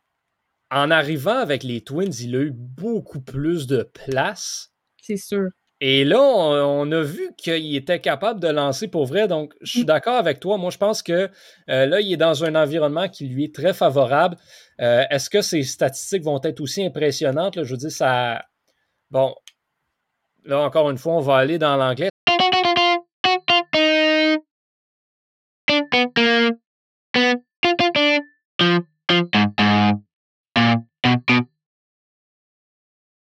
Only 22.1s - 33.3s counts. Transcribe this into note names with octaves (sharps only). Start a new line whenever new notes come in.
F4
F#4
F#4
F4
F4
F#4
F4
D#4
D4
B3
A#3
B3
F4
F4
D4
F3
F3
G#2
G#2
A#2
B2
B2